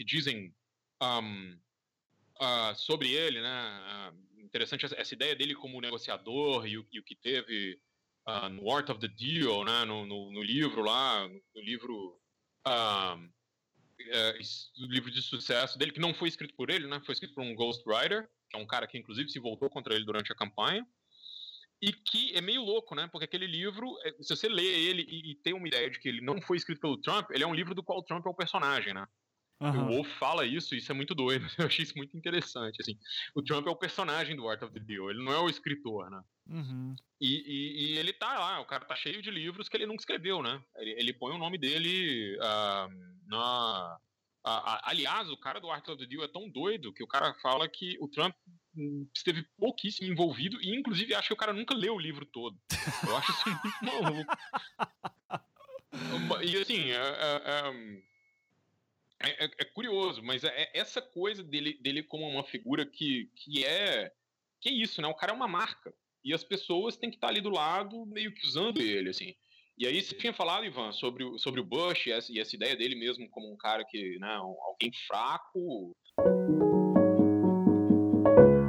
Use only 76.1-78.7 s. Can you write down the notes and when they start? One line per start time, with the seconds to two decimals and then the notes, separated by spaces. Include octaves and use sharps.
76.18 C#5
76.25 F#3 B4
76.48 D#3
76.60 G#4
76.72 F#3
76.96 G#2 C#5
77.19 G#2
77.43 F#3
77.67 G#2
77.90 G#2
78.13 G#2
78.25 C#5
78.37 C#2 B4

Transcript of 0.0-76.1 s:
dizem um, uh, sobre ele, né? Uh, interessante essa, essa, ideia dele como negociador e o, e o que teve uh, no Art of the Deal, né? No, no, no livro lá, no livro. É, livro de sucesso dele, que não foi escrito por ele, né? Foi escrito por um ghostwriter, que é um cara que inclusive se voltou contra ele durante a campanha. E que é meio louco, né? Porque aquele livro, é, se você lê ele e, e, tem uma ideia de que ele não foi escrito pelo Trump, ele é um livro do qual o Trump é o personagem, né? Uhum. O Wolf fala isso, isso é muito doido. Eu achei isso muito interessante. Assim, o Trump é o personagem do Art of the Deal, ele não é o escritor, né? Uhum. E, e, e, ele tá lá, o cara tá cheio de livros que ele nunca escreveu, né? Ele, ele põe o nome dele uh, na. Uh, aliás, o cara do Art of the Deal é tão doido que o cara fala que o Trump esteve pouquíssimo envolvido e inclusive acho que o cara nunca leu o livro todo. Eu acho isso muito maluco. e assim, é, é, é, é, curioso, mas é, essa coisa dele, dele como uma figura que, que é que é isso, né? O cara é uma marca e as pessoas têm que estar ali do lado meio que usando ele, assim. E aí você tinha falado, Ivan, sobre o, sobre o Bush e essa, e essa ideia dele mesmo como um cara que, né, alguém fraco,